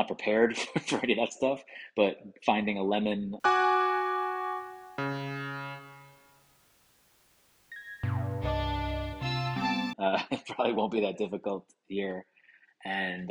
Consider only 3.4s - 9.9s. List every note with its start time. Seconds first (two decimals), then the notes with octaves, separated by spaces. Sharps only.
3.44 F#4 G#5 D6 F#6
4.98 C#3
7.72 G#6 A#6
8.03 G2 B2
8.43 C2 D4 D#5 D6
9.21 C3 F4 A5 E6
9.56 G3 B3 C4 A5 D6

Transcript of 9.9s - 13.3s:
uh, probably won't be that difficult here, and